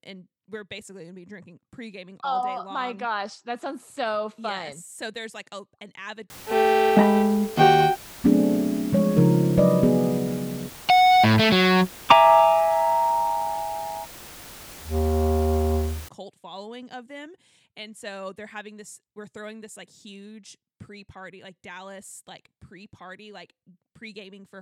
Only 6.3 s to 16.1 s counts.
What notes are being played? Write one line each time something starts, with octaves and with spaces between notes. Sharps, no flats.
A3 G4
G#3 A#5 B5
D#2 F#4 G4 G5
F#3 A3 B3 C4 D4 G#4
F3 G#3 C#5
C#3 F3 D#4 A#4
F#3 B4 D5 D#5
B3 G#4
F#5
A2
A3
F#3
E5 G#5 A#5 D6
D#2